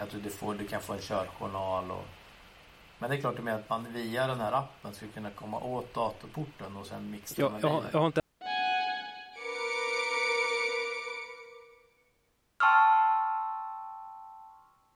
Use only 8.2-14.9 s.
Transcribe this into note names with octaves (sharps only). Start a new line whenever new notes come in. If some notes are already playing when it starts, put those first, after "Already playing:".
F#5 G#5
A#4 B4 D6 C#7 D7
G5 A5 C6 C#6 E6 F6